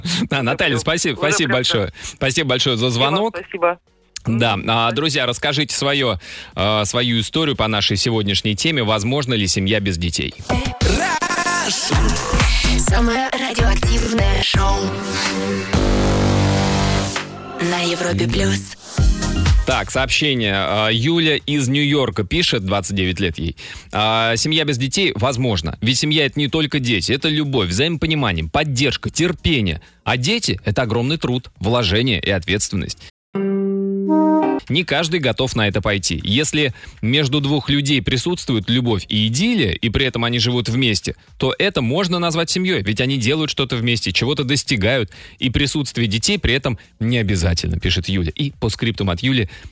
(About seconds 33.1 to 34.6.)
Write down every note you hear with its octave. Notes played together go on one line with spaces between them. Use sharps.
G3
D#4
C#4 F#4 G4